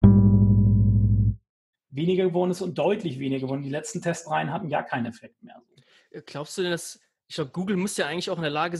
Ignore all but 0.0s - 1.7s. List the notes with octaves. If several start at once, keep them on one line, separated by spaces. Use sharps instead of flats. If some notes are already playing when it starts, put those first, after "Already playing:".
A#1 G#2 G3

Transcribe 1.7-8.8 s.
weniger geworden ist und deutlich weniger geworden. Die letzten Testreihen hatten ja keinen Effekt mehr. Äh, glaubst du denn, dass ich glaube, Google muss ja eigentlich auch in der Lage